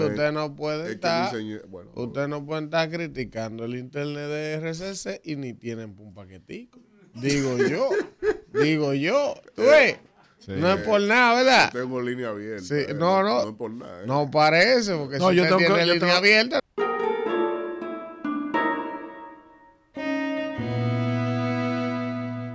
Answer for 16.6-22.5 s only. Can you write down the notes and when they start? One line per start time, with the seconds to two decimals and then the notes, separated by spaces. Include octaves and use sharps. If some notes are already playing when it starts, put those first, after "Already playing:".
16.78 G#4 A#4 G5
16.99 A4 A#4
17.26 E4 F4 C#5 D5
17.81 E4
18.24 D4
18.54 D#4 E4 A#4 C#5
19.97 C#4 D#4
20.58 A#2 B3 E4